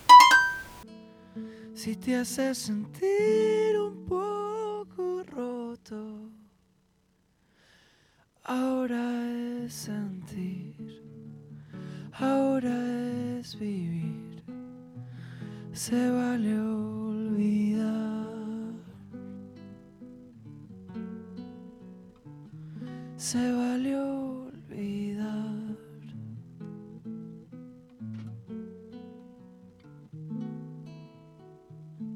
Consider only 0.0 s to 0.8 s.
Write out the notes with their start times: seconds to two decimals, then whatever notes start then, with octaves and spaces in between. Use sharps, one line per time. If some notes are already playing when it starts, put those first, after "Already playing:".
0.09 B5
0.20 C6
0.31 G6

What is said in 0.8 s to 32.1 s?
si te hace sentir un Se vale olvidar.